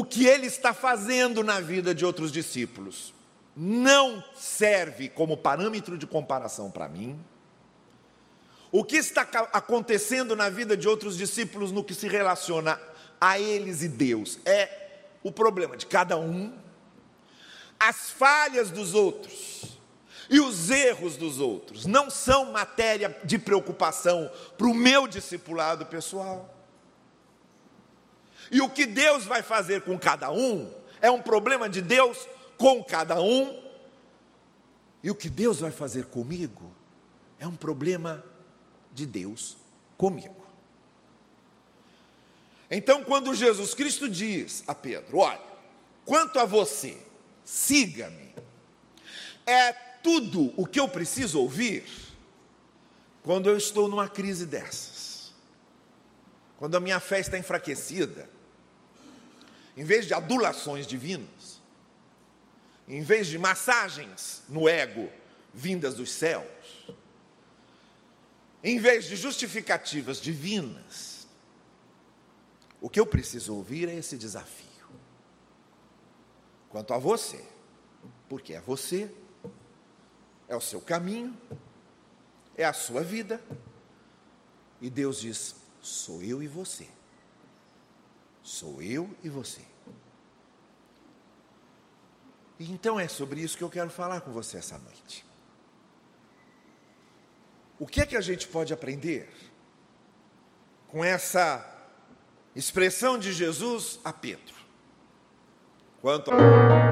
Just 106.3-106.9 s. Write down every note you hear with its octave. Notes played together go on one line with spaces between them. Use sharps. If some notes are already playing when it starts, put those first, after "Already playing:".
Already playing: A#3 B3
A#2 C#4
B3
A#3 D#4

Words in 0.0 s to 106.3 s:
que ele está fazendo na vida de outros discípulos não serve como parâmetro de comparação para mim. O que está acontecendo na vida de outros discípulos no que se relaciona a eles e Deus é o problema de cada um, as falhas dos outros e os erros dos outros não são matéria de preocupação para o meu discipulado pessoal. E o que Deus vai fazer com cada um é um problema de Deus com cada um, e o que Deus vai fazer comigo é um problema de Deus comigo. Então, quando Jesus Cristo diz a Pedro: Olha, quanto a você, siga-me, é tudo o que eu preciso ouvir quando eu estou numa crise dessas, quando a minha fé está enfraquecida, em vez de adulações divinas, em vez de massagens no ego vindas dos céus, em vez de justificativas divinas, o que eu preciso ouvir é esse desafio. Quanto a você, porque é você, é o seu caminho, é a sua vida, e Deus diz: sou eu e você. Sou eu e você. Então é sobre isso que eu quero falar com você essa noite. O que é que a gente pode aprender com essa expressão de Jesus a Pedro? Quanto